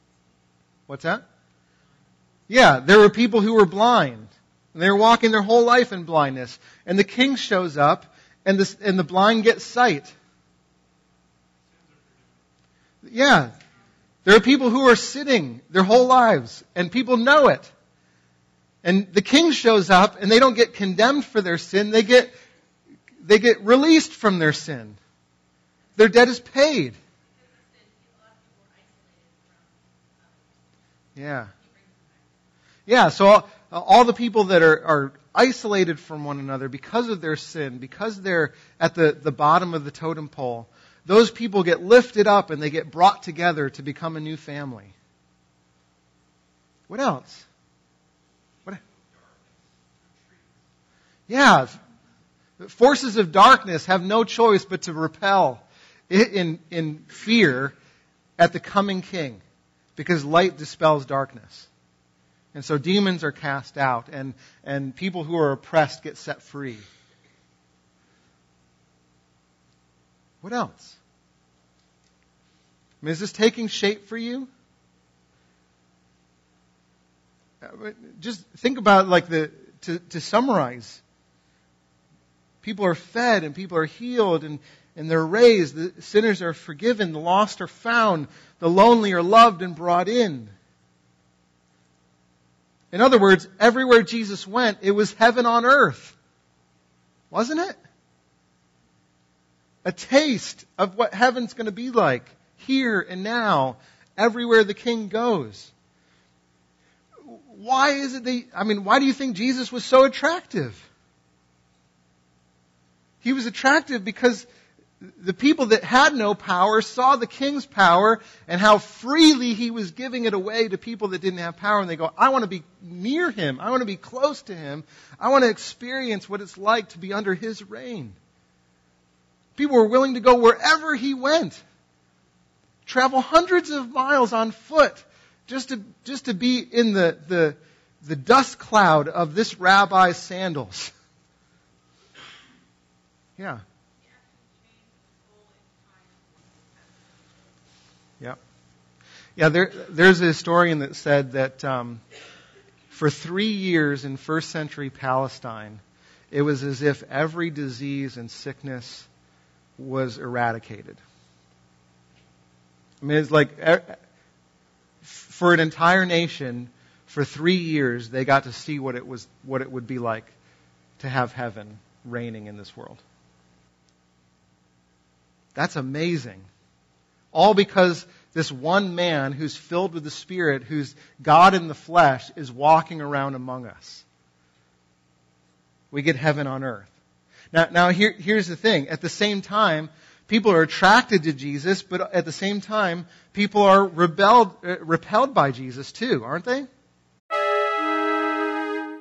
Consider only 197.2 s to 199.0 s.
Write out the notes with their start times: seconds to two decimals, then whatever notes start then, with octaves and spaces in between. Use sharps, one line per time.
197.32 G#4 D5 E5
197.78 D#4